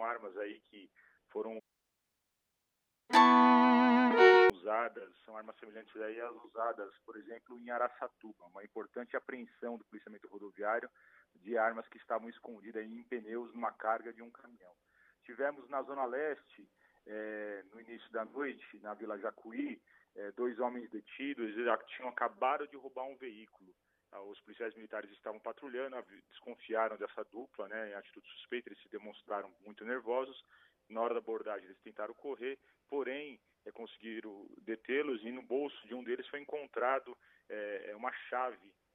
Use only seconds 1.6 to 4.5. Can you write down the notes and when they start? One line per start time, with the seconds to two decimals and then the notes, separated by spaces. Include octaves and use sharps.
3.13 B3 E4 A5 C#6
4.14 F#4 A#4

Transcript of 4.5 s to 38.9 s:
usadas, são armas semelhantes aí às usadas, por exemplo, em Araçatuba. Uma importante apreensão do policiamento rodoviário de armas que estavam escondidas em pneus numa carga de um caminhão. Tivemos na Zona Leste, é, no início da noite, na Vila Jacuí, é, dois homens detidos, eles já tinham acabado de roubar um veículo. os policiais militares estavam patrulhando, desconfiaram dessa dupla, né, em atitude suspeita, eles se demonstraram muito nervosos. Na hora da abordagem, eles tentaram correr, porém, é, conseguiram detê-los e no bolso de um deles foi encontrado é, uma chave.